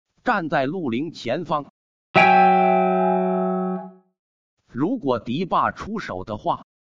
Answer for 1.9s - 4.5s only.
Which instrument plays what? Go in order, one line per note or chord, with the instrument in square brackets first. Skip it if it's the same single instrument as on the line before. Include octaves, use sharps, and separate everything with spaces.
[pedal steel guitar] F#3 E5 G5 G#5